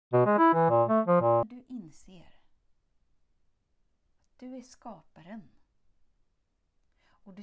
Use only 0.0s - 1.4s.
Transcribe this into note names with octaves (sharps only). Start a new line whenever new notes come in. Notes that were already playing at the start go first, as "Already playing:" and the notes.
B2
G#3
E4
E3
A#2
A3
F3
A#2